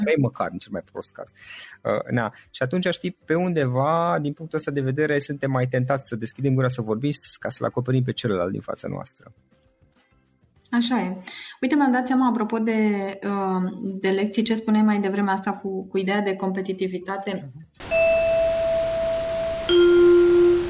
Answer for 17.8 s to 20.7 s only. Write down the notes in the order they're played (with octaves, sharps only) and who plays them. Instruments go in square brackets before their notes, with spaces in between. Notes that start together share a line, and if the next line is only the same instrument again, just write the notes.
[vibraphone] E5
F4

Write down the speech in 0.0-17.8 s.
trei măcar, în cel mai prost caz. Uh, na. Și atunci, știi, pe undeva, din punctul ăsta de vedere, suntem mai tentați să deschidem gura să vorbim ca să-l acoperim pe celălalt din fața noastră. Așa e. Uite, mi-am dat seama, apropo de, uh, de lecții, ce spuneai mai devreme asta cu, cu ideea de competitivitate. Uh-huh.